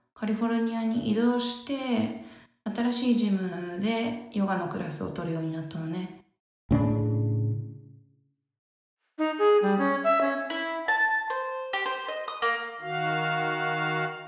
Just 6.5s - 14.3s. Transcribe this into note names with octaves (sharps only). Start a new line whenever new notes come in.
A2 C#3 D4
D#4
G#4
G3
C#4
E5
C#4
E4
A5
C5
G4
C5
D#5
D#6
A#3
D#3 F#4 F5